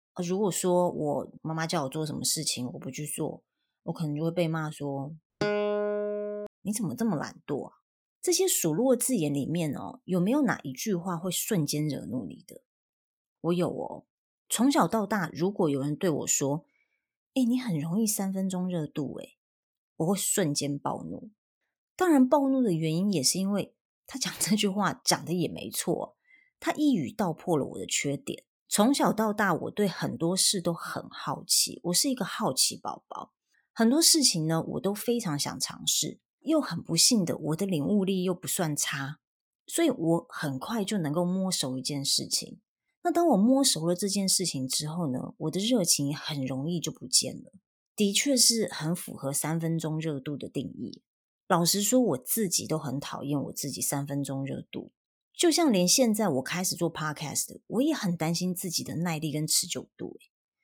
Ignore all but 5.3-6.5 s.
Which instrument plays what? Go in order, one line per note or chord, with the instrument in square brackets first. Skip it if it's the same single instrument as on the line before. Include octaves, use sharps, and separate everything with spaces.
[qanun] G#3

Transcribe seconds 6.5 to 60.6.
：“你怎么这么懒惰啊？”这些数落字眼里面哦，有没有哪一句话会瞬间惹怒你的？我有哦。从小到大，如果有人对我说：“哎，你很容易三分钟热度。”哎，我会瞬间暴怒。当然，暴怒的原因也是因为他讲这句话讲的也没错，他一语道破了我的缺点。从小到大，我对很多事都很好奇，我是一个好奇宝宝。很多事情呢，我都非常想尝试。又很不幸的，我的领悟力又不算差，所以我很快就能够摸熟一件事情。那当我摸熟了这件事情之后呢，我的热情很容易就不见了。的确是很符合三分钟热度的定义。老实说，我自己都很讨厌我自己三分钟热度。就像连现在我开始做 podcast，我也很担心自己的耐力跟持久度。